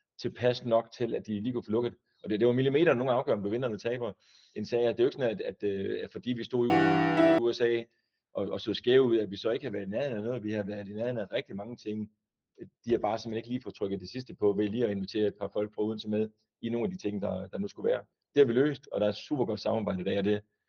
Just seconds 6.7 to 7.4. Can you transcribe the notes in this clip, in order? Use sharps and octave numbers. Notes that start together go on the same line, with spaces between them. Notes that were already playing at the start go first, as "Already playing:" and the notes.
Already playing: G2 E3 F#4
E4